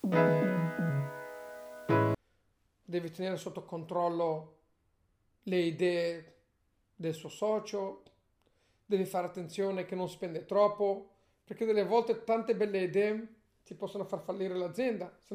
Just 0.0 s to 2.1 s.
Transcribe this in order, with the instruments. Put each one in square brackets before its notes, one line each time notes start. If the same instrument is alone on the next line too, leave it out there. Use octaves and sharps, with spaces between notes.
[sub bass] F#3
[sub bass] E3 [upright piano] B3 D#4 G#4 B4 E5
[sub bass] D#3
F#3
E3
E3
C#3
[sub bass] A2 [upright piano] E3 G#3 C#4 E4 B4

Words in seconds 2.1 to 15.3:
deve tenere sotto controllo le idee del suo socio, deve fare attenzione che non spende troppo, perché delle volte tante belle idee ti possono far fallire l'azienda se